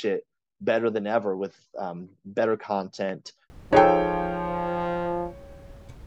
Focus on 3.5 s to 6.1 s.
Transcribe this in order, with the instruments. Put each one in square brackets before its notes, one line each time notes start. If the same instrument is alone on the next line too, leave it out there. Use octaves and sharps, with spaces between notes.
[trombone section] F3 [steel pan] D#4 G#4 A4 [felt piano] C#5 G5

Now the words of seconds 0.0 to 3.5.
it better than ever with um, better content,